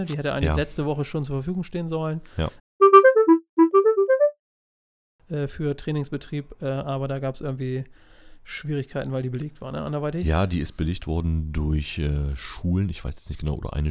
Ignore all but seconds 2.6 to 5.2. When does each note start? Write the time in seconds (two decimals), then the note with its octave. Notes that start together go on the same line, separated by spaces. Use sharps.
2.81 G4
2.93 G4
3.04 C5
3.16 A4
3.28 E4
3.58 E4
3.74 G4
3.85 A4
3.97 G4
4.09 C5
4.20 D5